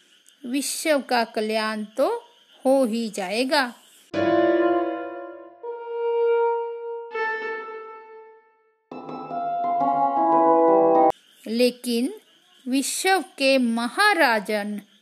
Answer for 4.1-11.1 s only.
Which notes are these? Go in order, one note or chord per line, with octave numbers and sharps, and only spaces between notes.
E4 F4 B4 C#5 D5 F5
A#4
A4
E6
E6
F5
C6
C#4
E4
B4
G3
D#4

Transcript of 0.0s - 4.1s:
विश्व का कल्याण तो हो ही जाएगा,